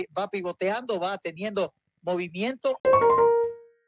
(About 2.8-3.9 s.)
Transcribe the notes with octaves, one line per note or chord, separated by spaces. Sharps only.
C5
C#6
A#4
C6
A#4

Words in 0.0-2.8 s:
pivoteando, va teniendo movimiento.